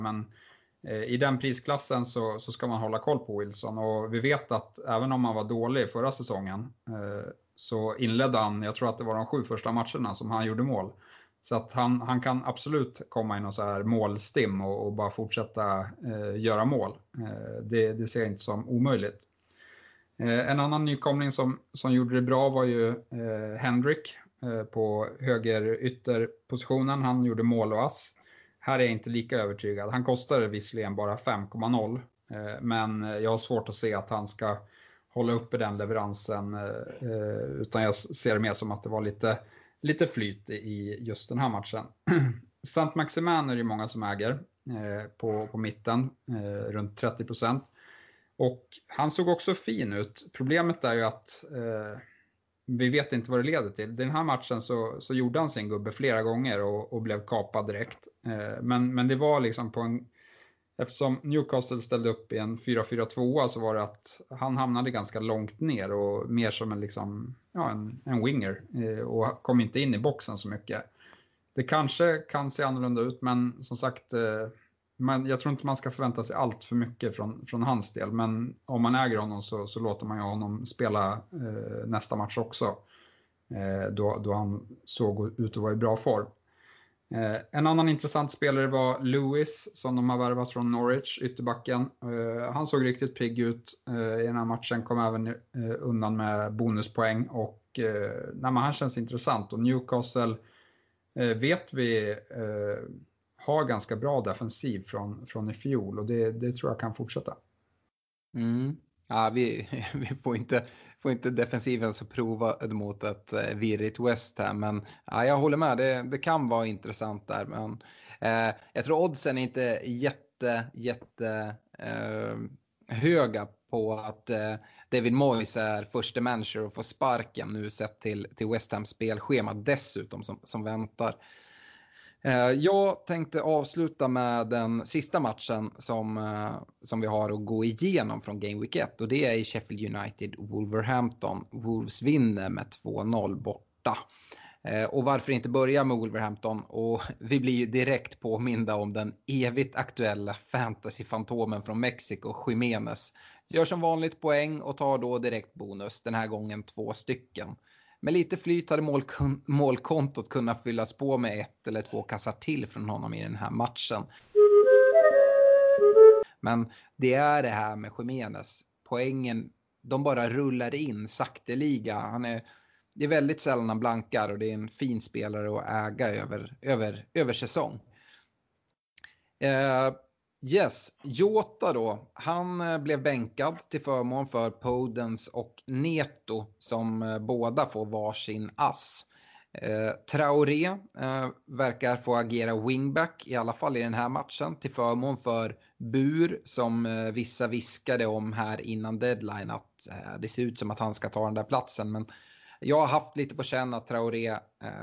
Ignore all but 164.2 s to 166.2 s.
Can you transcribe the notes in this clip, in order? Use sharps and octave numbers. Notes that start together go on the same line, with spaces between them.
G#4
G#4
C5
E5
D#5
C#5
G#4
A4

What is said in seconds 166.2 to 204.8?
Men det är det här med Jiménez. Poängen, de bara rullar in sakteliga. Han är, det är väldigt sällan han blankar och det är en fin spelare att äga över, över, över säsong. Uh, Yes, Jota då, han eh, blev bänkad till förmån för Podens och Neto som eh, båda får varsin ass. Eh, Traoré eh, verkar få agera wingback, i alla fall i den här matchen, till förmån för Bur som eh, vissa viskade om här innan deadline att eh, det ser ut som att han ska ta den där platsen. Men jag har haft lite på känn att Traoré, eh,